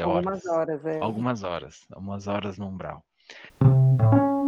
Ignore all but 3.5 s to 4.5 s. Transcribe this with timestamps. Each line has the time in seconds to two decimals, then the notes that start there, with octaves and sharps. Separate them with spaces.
3.61 C3
3.99 A2
4.12 C#4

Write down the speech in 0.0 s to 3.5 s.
Algumas horas. é. Algumas horas, algumas horas no umbral.